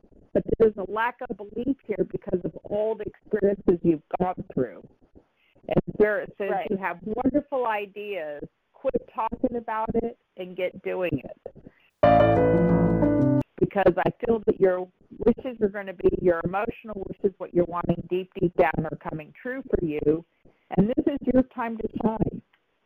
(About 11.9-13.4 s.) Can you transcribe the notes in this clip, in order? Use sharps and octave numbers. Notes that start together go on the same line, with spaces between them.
A1 D5 F5
A2 D5 F5
A1 B4
F3
A1
A2
D4
C3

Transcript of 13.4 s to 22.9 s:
Because I feel that your wishes are going to be your emotional wishes, what you're wanting deep, deep down are coming true for you. And this is your time to shine.